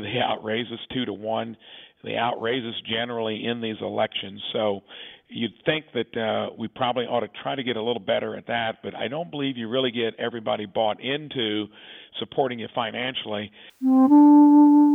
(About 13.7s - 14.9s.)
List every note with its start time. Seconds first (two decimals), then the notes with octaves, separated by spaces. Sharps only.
13.82 C4
14.09 D4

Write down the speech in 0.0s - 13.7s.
They outraise us two to one. They outraise us generally in these elections. So you'd think that uh, we probably ought to try to get a little better at that, but I don't believe you really get everybody bought into supporting you financially